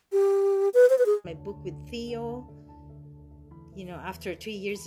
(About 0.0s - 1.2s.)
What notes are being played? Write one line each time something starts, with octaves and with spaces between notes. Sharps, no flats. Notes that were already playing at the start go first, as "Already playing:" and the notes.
G4
B4
C5
B4
G#4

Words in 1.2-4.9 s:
my book with Theo. You know, after three years